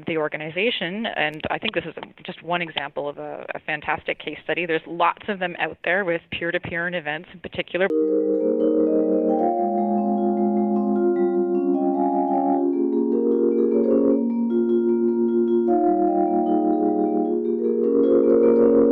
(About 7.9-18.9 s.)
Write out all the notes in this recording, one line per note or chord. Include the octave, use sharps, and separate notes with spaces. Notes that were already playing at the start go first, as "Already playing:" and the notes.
Already playing: D#4 G4 A#4
G3
G#4 C5
G3
G#4 C5
A#3
D#4 A#4 C#5
G3
C5 D#5
G3
C5 D#5
A#3
G5
F4 C#5 F5
G#3
G#3
C4
F4
G#3
G#3
C4
F4
G3
G3
C#4
F4 D#5 G5
G3 F5 G#5
G3 D#5 G5
G5
C#4 C#5 F5
F4 G4
A#3 G#4
A#3 G#4
C#4 G4 A#4
F4 G4
A#3
G#4
A#3 C#5
G#4 C5
C#4
A#3
A#3
F4
F4
A#3
A#3
F4
F4
D#4 C#5 F5
G3
G3 D#5 G5
A#3
D#4 G#4
G3 G4
G#4
G3
G4
A#3
F4 G#4
A#3 G4
A#4
A#3 G#4
C#4 G4 A#4
F4 G#4 C5
A#3
A#4 C#5
A#3
A#4 C#5
C#4